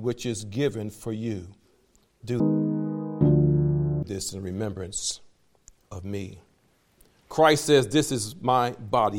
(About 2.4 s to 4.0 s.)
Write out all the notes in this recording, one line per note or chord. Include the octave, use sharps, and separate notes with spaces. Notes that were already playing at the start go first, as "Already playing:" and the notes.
Already playing: D#3 G#3 B3 D#4
D2 D3 F3